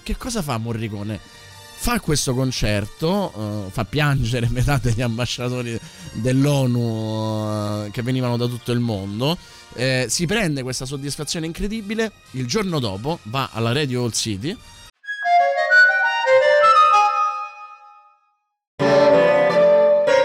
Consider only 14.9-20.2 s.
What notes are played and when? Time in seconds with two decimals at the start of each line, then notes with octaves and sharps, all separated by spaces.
15.04 G#6
15.23 F5
15.39 C#5
15.55 D#5
15.69 F#6
15.88 G5
16.03 A#5
16.25 C5
16.39 D5
16.61 E6
16.74 D#6
16.92 G#5
18.79 C#3 G3 A3
19.12 F3 B3
19.50 A3 D5
20.07 A#4 C5 C#5